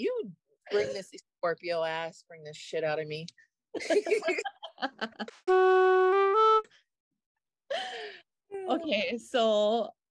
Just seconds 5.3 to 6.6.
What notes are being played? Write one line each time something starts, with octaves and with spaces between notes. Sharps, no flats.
F#4
G4
A4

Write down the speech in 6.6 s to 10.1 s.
okay, so